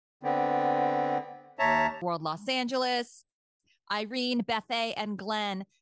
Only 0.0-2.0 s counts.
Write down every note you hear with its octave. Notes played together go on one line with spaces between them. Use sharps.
D3 B3 C4
D#2 C#5 E5 A5 A#5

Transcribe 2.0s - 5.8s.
World Los Angeles. Irene, Beth A, and Glen.